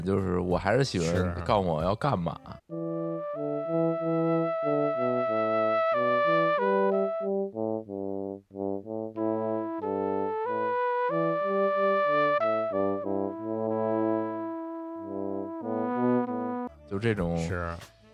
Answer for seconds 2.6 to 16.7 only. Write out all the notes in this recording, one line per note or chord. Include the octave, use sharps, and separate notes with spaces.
E3 D5
D3 E5
E3
E3
D3
B2
A2
B2 D5
E3
G3 B4
E5
G3
A2
G2
G2
A2
A2 E4
G2 A4
A2 B4
E3 D5
G3
G3
D3
A2 E5
G2 D5
G2 E4
A2
E4
G2
A2 B3
B2
A2 B3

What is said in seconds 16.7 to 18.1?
就这种是